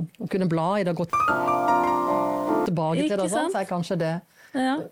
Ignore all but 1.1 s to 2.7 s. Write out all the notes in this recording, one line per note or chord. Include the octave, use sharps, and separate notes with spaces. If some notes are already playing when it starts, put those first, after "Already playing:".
D6
D#6
C3 F3 A#3 D4 F6
D6
F3 C4 F4 A#5
C6
A#5
C3 G3 D4
D#3 A3 C4 F4